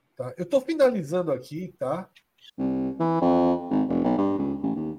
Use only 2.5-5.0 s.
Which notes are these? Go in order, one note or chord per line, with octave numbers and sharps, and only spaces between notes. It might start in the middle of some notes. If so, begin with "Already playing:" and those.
C2
E3
F2
G#1
F1
B1
G2
C#2
A1
D#2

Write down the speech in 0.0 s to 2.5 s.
Tá? Eu estou finalizando aqui, tá?